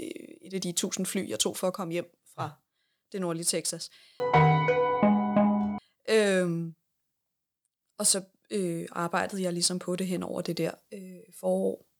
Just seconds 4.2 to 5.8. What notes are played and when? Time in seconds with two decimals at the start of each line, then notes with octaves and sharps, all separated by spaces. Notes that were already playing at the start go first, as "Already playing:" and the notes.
Already playing: B4 B5
4.33 D#3 F#5 B5
4.68 B4
5.03 G#3
5.36 G#3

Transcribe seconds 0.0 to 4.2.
i et af de tusind fly, jeg tog for at komme hjem fra ja. det nordlige Texas.